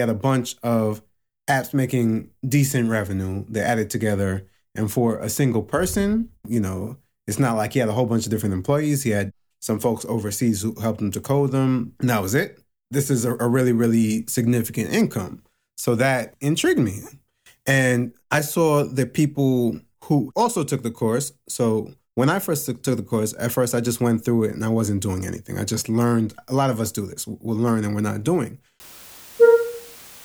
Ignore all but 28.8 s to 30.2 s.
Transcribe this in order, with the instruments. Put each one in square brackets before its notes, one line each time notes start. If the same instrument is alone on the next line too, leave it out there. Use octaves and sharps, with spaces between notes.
[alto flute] A#4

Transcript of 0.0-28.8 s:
had a bunch of apps making decent revenue. They added together and for a single person, you know, it's not like he had a whole bunch of different employees. He had some folks overseas who helped him to code them. And that was it. This is a, a really, really significant income. So that intrigued me. And I saw the people who also took the course. So when I first took, the course, at first I just went through it and I wasn't doing anything. I just learned. A lot of us do this. We'll learn and we're not doing.